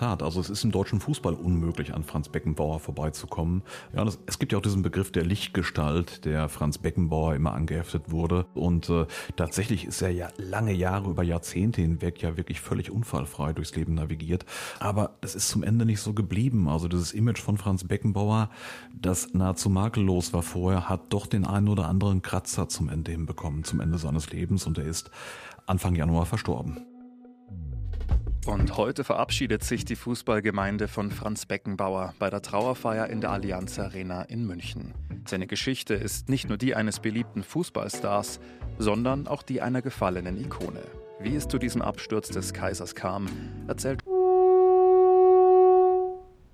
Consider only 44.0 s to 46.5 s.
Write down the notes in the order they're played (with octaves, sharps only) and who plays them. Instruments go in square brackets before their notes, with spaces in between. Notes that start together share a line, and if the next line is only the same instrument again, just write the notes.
[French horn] F#4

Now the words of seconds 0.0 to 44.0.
Tat. Also es ist im deutschen Fußball unmöglich, an Franz Beckenbauer vorbeizukommen. Ja, das, es gibt ja auch diesen Begriff der Lichtgestalt, der Franz Beckenbauer immer angeheftet wurde. Und äh, tatsächlich ist er ja lange Jahre, über Jahrzehnte hinweg ja wirklich völlig unfallfrei durchs Leben navigiert. Aber es ist zum Ende nicht so geblieben. Also dieses Image von Franz Beckenbauer, das nahezu makellos war vorher, hat doch den einen oder anderen Kratzer zum Ende hinbekommen, zum Ende seines Lebens. Und er ist Anfang Januar verstorben. Und heute verabschiedet sich die Fußballgemeinde von Franz Beckenbauer bei der Trauerfeier in der Allianz Arena in München. Seine Geschichte ist nicht nur die eines beliebten Fußballstars, sondern auch die einer gefallenen Ikone. Wie es zu diesem Absturz des Kaisers kam, erzählt